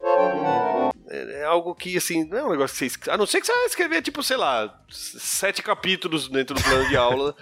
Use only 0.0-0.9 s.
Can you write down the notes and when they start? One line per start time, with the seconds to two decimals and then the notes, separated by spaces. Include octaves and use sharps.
0.03 F4 A4 C5 C#5
0.17 F#3 D4 A4 G5
0.29 D#3 C#4
0.43 A#2 B4 F#5 A5
0.59 A3 A#4
0.72 A3 C4 D4 F#4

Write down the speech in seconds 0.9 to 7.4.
É, é, algo que, assim, não é um negócio que você. A não ser que você vai escrever, tipo, sei lá, sete capítulos dentro do plano de aula.